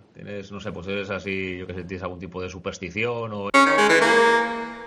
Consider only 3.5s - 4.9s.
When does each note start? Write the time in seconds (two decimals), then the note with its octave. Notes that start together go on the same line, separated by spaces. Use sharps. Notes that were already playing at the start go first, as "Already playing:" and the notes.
3.54 C#4
3.66 D#3
3.78 G#3
3.89 E3
4.01 A#3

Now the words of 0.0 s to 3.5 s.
¿Tienes, no sé, pues eres así, yo que sé, tienes algún tipo de superstición o